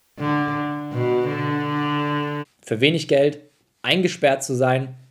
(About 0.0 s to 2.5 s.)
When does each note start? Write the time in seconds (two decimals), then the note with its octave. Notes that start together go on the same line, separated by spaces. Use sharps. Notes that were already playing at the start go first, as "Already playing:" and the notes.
0.19 D3
0.92 B2
1.28 D3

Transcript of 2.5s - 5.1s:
für wenig Geld, eingesperrt zu sein,